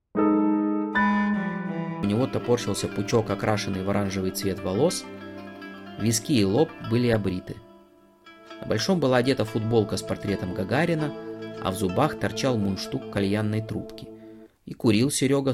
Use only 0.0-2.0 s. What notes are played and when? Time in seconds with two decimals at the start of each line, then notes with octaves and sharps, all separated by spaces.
0.15 G#3 D#4 A4
0.95 G#3 B5 F#6 A6
1.34 F3 G3
1.67 E3